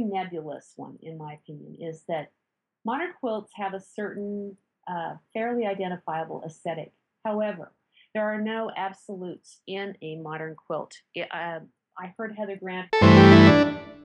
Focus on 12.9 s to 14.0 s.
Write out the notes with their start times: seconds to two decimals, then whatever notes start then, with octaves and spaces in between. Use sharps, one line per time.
12.93 A4
13.01 G2 E3 A3 C5
13.17 G4
13.32 E4
13.47 D4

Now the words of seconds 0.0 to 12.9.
nebulous one in my opinion, is that modern quilts have a certain uh, fairly identifiable aesthetic. However, there are no absolutes in a modern quilt. It, uh, I heard Heather Grant,